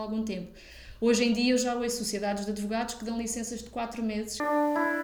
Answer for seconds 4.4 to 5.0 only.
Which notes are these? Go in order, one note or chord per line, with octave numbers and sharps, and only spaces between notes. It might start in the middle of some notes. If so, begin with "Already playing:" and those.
Already playing: D4
E4